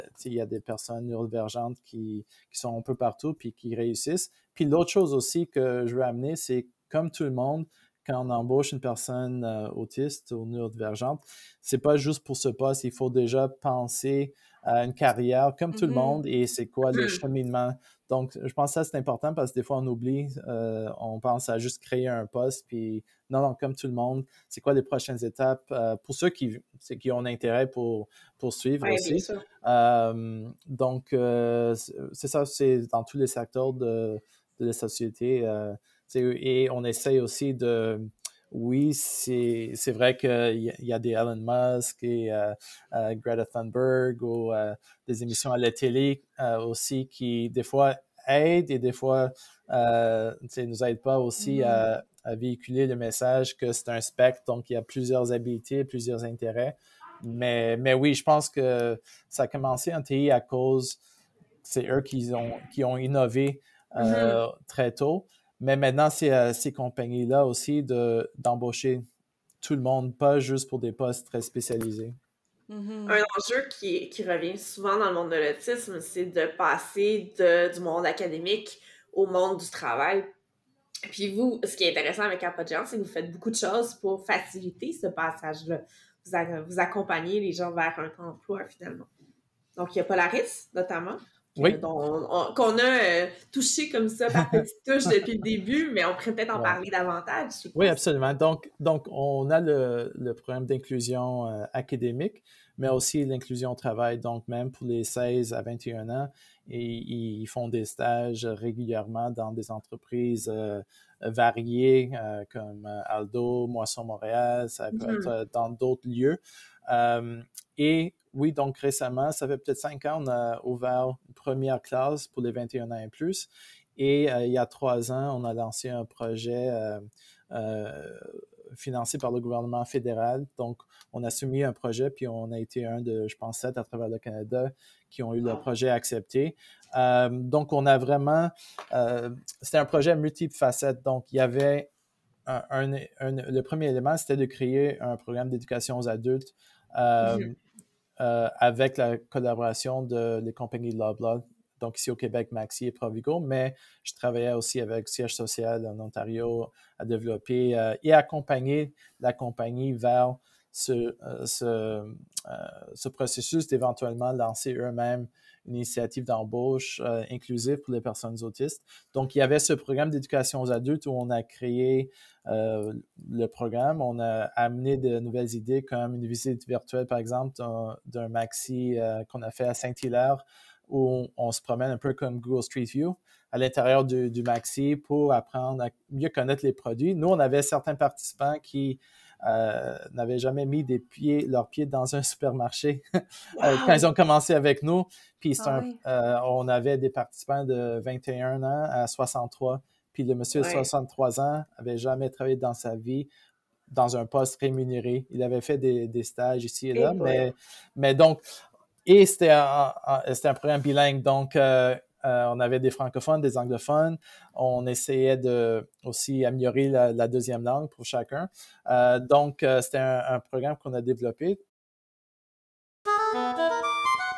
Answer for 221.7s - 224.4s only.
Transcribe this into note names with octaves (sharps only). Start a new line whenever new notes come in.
G#4
A4
B3
E4
A#4
D6
C6
F#5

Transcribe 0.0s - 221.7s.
il y a des personnes neurodivergentes qui, qui sont un peu partout puis qui réussissent. Puis l'autre chose aussi que je veux amener, c'est comme tout le monde, quand on embauche une personne autiste ou neurodivergente, c'est pas juste pour ce poste, il faut déjà penser à une carrière comme tout le mm-hmm. monde et c'est quoi le mm-hmm. cheminement. Donc, je pense que ça, c'est important parce que des fois, on oublie, euh, on pense à juste créer un poste, puis non, non, comme tout le monde, c'est quoi les prochaines étapes euh, pour ceux qui, qui ont intérêt pour poursuivre aussi. Euh, donc, c'est ça, c'est dans tous les secteurs de, de la société. Et on essaye aussi de oui, c'est, c'est vrai qu'il y, a des Elon Musk et euh, euh, Greta Thunberg ou euh, des émissions à la télé aussi qui, des fois, aident et des fois, euh, nous aident pas aussi à, mm-hmm. à, véhiculer le message que c'est un spectre, donc il y a plusieurs habiletés, plusieurs intérêts. Mais, mais oui, je pense que ça a commencé en TI à cause, c'est eux qui ont, qui ont innové mm-hmm. très tôt. Mais maintenant, c'est à ces compagnies-là aussi de, d'embaucher tout le monde, pas juste pour des postes très spécialisés. Mm-hmm. Un enjeu qui, qui, revient souvent dans le monde de l'autisme, c'est de passer de, du monde académique au monde du travail. Puis vous, ce qui est intéressant avec Apogéant, c'est que vous faites beaucoup de choses pour faciliter ce passage-là. Vous, vous accompagnez les gens vers un emploi finalement. Donc, il y a Polaris, notamment, oui. qu'on a euh, touché comme ça par petites touches depuis le début, mais on pourrait peut-être en parler davantage. Oui, absolument. Donc, donc, on a le, le programme d'inclusion euh, académique, mais aussi l'inclusion au travail. Donc, même pour les 16 à 21 ans, et, ils font des stages régulièrement dans des entreprises euh, variées comme Aldo, Moisson Montréal, ça peut mm-hmm. être dans d'autres lieux. et oui, donc récemment, ça fait peut-être cinq ans, on a ouvert une première classe pour les 21 ans et plus. Et euh, il y a trois ans, on a lancé un projet euh, euh, financé par le gouvernement fédéral. Donc, on a soumis un projet, puis on a été un de, je pense, sept à travers le Canada qui ont eu le projet accepté. donc, on a vraiment, c'était un projet multiple Donc, il y avait un, le premier élément, c'était de créer un programme d'éducation aux adultes. Mm-hmm. Euh, avec la collaboration de les compagnies Loblaw, donc ici au Québec, Maxi et Provigo, mais je travaillais aussi avec Siège Social en Ontario à développer euh, et accompagner la compagnie vers ce, euh, ce, ce processus d'éventuellement lancer eux-mêmes une initiative d'embauche euh, inclusive pour les personnes autistes. Donc, il y avait ce programme d'éducation aux adultes où on a créé euh, le programme, on a amené de nouvelles idées comme une visite virtuelle, par exemple, d'un maxi euh, qu'on a fait à Saint-Hilaire où on, se promène un peu comme Google Street View à l'intérieur du, maxi pour apprendre à mieux connaître les produits. Nous, on avait certains participants qui euh, n'avaient jamais mis des pieds, leurs pieds dans un supermarché euh, quand ils ont commencé avec nous. Puis ah euh, on avait des participants de 21 ans à 63. Puis le monsieur de 63 ans avait jamais travaillé dans sa vie dans un poste rémunéré. Il avait fait des, des stages ici et là, mais, mais donc, et c'était un, c'était un programme bilingue. Donc, euh, euh, on avait des francophones, des anglophones. On essayait de aussi améliorer la, deuxième langue pour chacun. Euh, donc, euh, c'était un, programme qu'on a développé.